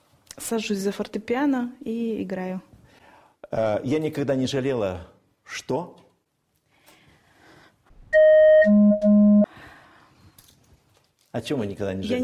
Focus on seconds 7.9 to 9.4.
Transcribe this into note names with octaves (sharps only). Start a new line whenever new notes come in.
D#5
G#3
G#3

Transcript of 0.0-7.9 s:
Сажусь за фортепиано и играю. А, я никогда не жалела, что?